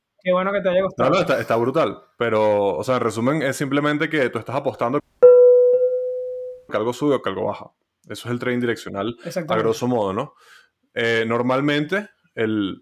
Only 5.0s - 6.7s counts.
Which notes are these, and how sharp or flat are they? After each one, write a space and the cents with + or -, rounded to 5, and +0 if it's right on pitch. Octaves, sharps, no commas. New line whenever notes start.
B4 +0
B4 +35